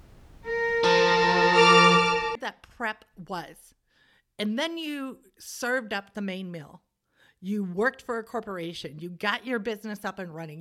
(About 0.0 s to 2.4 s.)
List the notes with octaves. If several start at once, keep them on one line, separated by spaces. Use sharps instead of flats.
A#4
F3 A5
D6 F6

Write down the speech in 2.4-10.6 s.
that prep was. And then you served up the main meal. You worked for a corporation. You got your business up and running.